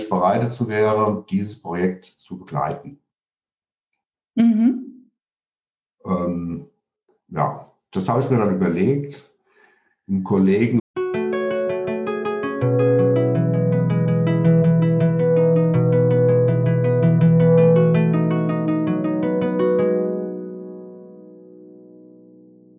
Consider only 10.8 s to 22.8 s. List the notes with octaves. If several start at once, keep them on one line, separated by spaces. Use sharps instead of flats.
F#4
A3
C#5
F#4
A3
A3
G#4
G#4
C#4
B2
G#4
F#3
E4
E3
G#3
B3
G#3
G#3
E4
E3
E3
E4
E3
B3
D#4
D#4
B2
B3
B3
G#3
E3
E3
B3
E3
E3
B3
A3
F#4
A3
D#4
F#4
D#4
D#4
F#3
D#4
B3
B3
F#4
G#3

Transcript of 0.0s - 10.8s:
ich bereit dazu wäre, dieses Projekt zu begleiten. Mhm. Ähm, ja, das habe ich mir dann überlegt. Im Kollegen-